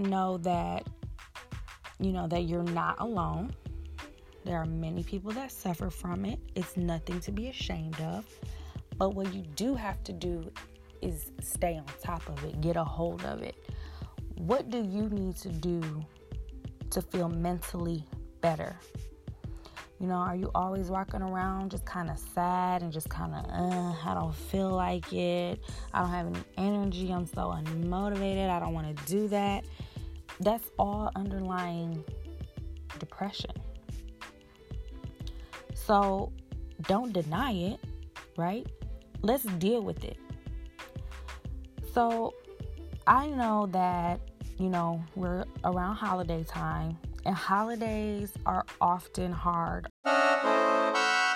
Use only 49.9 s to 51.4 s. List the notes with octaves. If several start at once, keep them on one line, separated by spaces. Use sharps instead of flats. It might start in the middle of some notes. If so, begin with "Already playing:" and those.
C#4 D4 D#5 E5 F#5 F6
A3 C#4 E4 C5 D#5
F#5 B5 C#6 E6 F6 G6